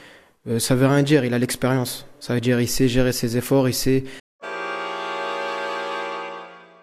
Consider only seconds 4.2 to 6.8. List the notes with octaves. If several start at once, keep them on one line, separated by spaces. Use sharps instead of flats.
F3 A#3 E4 G4 G#4 C#5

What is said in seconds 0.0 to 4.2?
ça veut rien dire, il a l'expérience. Ça veut dire il sait gérer ses efforts, il sait,